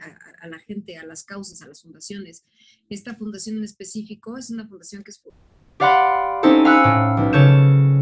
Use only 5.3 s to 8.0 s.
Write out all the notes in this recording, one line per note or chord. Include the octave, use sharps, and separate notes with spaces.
G4 D5 F5 F#5 B5 C6
C4 C#4 D#4 E4 A4 C5
F5 G#5 B5 E6 F#6 C#7
A2
B1
C#3 A4 C#5 G6 E7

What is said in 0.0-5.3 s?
a, la gente, a las causas, a las fundaciones. Esta fundación en específico es una fundación que